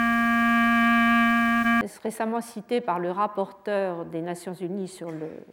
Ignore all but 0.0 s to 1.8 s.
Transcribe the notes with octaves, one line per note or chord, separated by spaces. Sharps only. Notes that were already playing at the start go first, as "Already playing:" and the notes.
Already playing: A#3
A#3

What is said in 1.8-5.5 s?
récemment cités par le rapporteur des Nations Unies sur le,